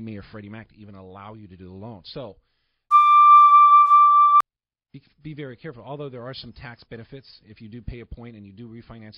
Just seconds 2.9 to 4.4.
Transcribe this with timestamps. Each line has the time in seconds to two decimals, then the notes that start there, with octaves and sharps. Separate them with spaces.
2.91 D6
3.86 D6